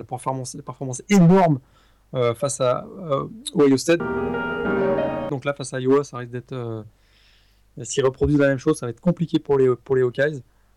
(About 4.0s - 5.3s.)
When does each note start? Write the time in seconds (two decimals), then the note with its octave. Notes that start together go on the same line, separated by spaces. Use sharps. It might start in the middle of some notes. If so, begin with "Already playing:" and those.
Already playing: E2 B2 A#3 E4 G4 A#4
4.17 G#4
4.34 A#4
4.50 G#4
4.65 C#3 G3 A#3 D#4 A#4
4.81 C#5
4.98 D#5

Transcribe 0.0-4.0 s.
performance, la énorme euh, face à Ohio State.